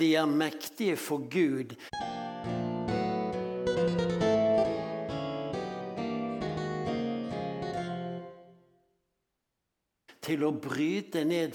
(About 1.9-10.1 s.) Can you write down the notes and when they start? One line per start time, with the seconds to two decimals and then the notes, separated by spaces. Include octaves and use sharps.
1.93 G#5
2.00 C3 F3 A#3 D4 G5
2.44 A#2 F3 A3 D4
2.88 A2 F#3 B3 F#5
3.32 B2 F#3 B3
3.67 B4
3.76 G#2 F3 G#3 C5
3.88 B4
3.99 A#4
4.10 A4
4.20 G#2 E3 A3 C4 E4 A4
4.58 G4
4.65 A2 E3 G#3 C#4 G#4
5.09 D3 F3 A#3 C#4 E4
5.53 A#2 F#3 B3 D#4 G4
5.96 G2 E3 G3 A#3 D4
6.41 D#2 D#3 G#3 F#4
6.49 F4
6.57 F#4
6.85 C#3 F3 A#3 D#4
7.29 D#2 C#3 F3 G#3
7.62 F#4
7.73 C3 F3 F4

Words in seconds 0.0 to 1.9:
de er mektige for Gud